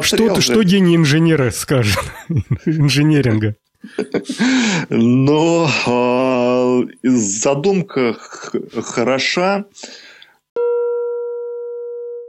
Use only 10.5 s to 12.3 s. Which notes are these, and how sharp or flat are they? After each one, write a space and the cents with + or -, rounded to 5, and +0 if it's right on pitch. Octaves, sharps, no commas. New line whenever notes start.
A#4 +45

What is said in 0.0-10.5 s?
Что, ты, что гений инженера скажет? Инженеринга. Но э, задумка хороша